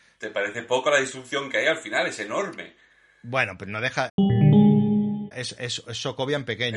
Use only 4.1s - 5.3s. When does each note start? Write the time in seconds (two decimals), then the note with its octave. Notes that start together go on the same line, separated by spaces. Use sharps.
4.18 G3
4.30 A#2
4.41 D3
4.53 G#3